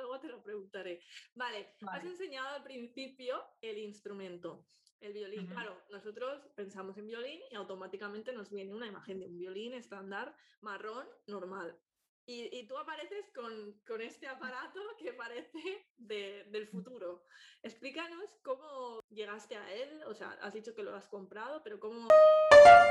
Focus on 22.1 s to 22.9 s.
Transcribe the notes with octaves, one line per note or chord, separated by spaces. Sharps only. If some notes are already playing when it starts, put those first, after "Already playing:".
Already playing: D#5
D5
F5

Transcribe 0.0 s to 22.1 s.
Luego te lo preguntaré. Vale, has enseñado al principio el instrumento, el violín. Claro, nosotros pensamos en violín y automáticamente nos viene una imagen de un violín estándar marrón normal. Y, tú apareces con, con, este aparato que parece del futuro. Explícanos cómo llegaste a él, o sea, has dicho que lo has comprado, pero cómo,